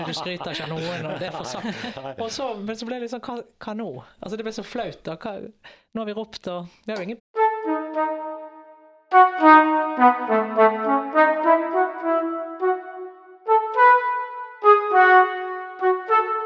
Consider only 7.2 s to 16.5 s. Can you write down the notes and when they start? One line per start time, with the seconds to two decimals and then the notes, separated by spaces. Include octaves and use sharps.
7.37 A4
7.67 D#4
7.96 D#4
9.12 F#4
9.41 D#4
9.99 B3
10.29 A3
10.57 A3
10.87 C#4
11.15 D#4
11.45 E4
11.75 F#4
12.03 E4
12.62 F#4
13.48 A4
13.77 B4
14.64 G#4
14.93 F#4
15.82 F#4
16.10 A4